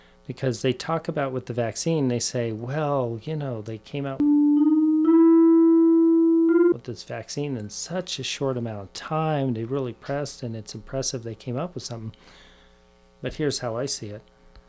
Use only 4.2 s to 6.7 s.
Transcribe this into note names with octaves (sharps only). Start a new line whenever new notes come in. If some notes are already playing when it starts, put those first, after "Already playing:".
Already playing: D4
D#4
E4
F4